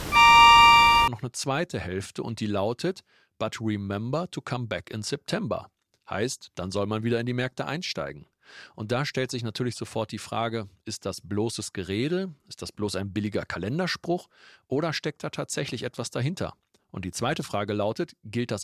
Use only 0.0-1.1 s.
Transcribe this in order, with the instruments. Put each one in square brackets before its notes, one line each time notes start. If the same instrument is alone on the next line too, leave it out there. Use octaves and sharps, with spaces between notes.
[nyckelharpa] A#5 D6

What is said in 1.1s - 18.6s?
noch eine zweite Hälfte und die lautet, but remember to come back in September. Heißt, dann soll man wieder in die Märkte einsteigen. Und da stellt sich natürlich sofort die Frage, ist das bloßes Gerede? Ist das bloß ein billiger Kalenderspruch? Oder steckt da tatsächlich etwas dahinter? Und die zweite Frage lautet, gilt das